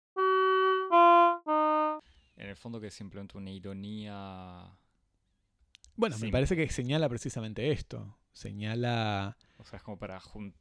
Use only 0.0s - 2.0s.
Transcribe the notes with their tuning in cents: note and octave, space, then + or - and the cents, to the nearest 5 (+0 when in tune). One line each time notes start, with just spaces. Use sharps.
F#4 +40
F4 -25
D#4 -25